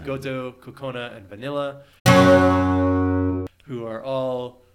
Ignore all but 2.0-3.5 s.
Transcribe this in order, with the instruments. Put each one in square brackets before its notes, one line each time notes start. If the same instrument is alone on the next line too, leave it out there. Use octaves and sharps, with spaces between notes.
[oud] F#2 F#3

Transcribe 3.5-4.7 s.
who are all.